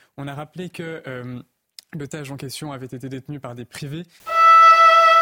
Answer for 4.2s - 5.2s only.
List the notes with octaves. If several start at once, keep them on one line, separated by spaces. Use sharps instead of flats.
E5